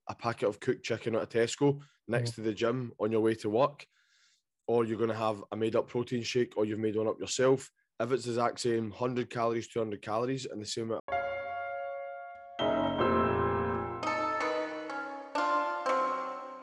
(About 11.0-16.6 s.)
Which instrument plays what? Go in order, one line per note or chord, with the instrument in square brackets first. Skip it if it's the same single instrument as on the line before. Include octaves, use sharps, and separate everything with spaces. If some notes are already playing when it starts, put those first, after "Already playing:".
[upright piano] C#5 F5
F#1 C#4 D#4 E5 G7
F1 A#2 C5 E6
[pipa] D#4 A4
D#3 B4
C#4
D4 F4
F#3 C4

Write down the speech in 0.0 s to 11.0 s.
a packet of cooked chicken at a Tesco next mm. to the gym on your way to work, or you're going to have a made up protein shake, or you've made one up yourself. If it's the exact same 100 calories, 200 calories, and the same amount